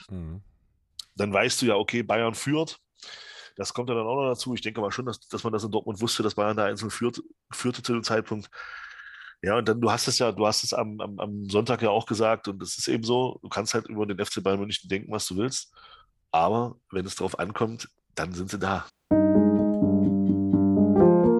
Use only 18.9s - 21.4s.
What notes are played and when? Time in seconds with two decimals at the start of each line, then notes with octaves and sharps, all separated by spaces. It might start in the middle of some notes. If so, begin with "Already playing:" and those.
19.11 G2 D#4
19.35 G#3
19.59 G#3
19.82 G2
20.06 G2
20.29 G2
20.53 G2
20.76 G#3
20.96 G4
21.00 F3 F4
21.23 A#3